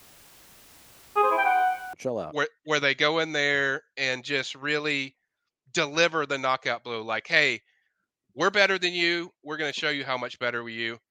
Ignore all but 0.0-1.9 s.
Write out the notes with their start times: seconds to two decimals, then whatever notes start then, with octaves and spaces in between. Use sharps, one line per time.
1.16 G#4
1.23 C5
1.31 E4
1.38 G5
1.45 F#5